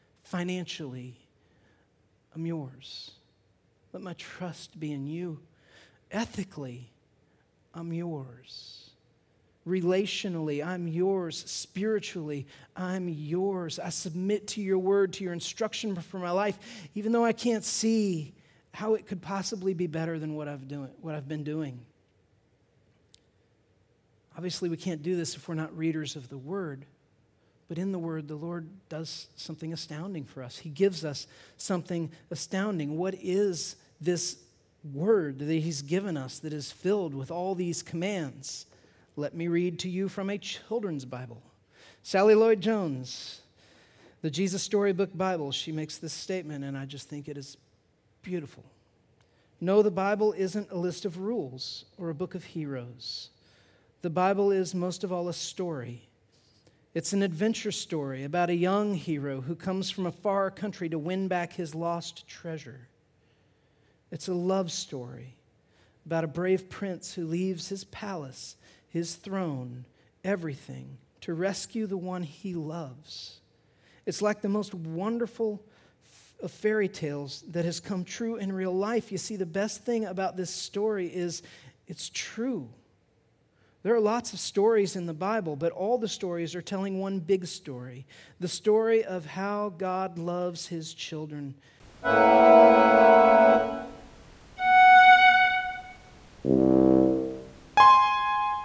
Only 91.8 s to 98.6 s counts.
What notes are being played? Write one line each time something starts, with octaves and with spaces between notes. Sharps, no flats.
A2 A#3 C#4 B4 E5 F#5
F#5
C2
G#5 C6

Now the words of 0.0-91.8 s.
Financially, I'm yours. Let my trust be in you. Ethically, I'm yours. Relationally, I'm yours. Spiritually, I'm yours. I submit to your word, to your instruction for my life, even though I can't see how it could possibly be better than what I've, doing, what I've been doing. Obviously, we can't do this if we're not readers of the word. But in the Word, the Lord does something astounding for us. He gives us something astounding. What is this Word that He's given us that is filled with all these commands? Let me read to you from a children's Bible. Sally Lloyd Jones, the Jesus Storybook Bible, she makes this statement, and I just think it is beautiful. No, the Bible isn't a list of rules or a book of heroes. The Bible is most of all a story it's an adventure story about a young hero who comes from a far country to win back his lost treasure. It's a love story about a brave prince who leaves his palace, his throne, everything to rescue the one he loves. It's like the most wonderful of fairy tales that has come true in real life. You see, the best thing about this story is it's true. There are lots of stories in the Bible, but all the stories are telling one big story the story of how God loves his children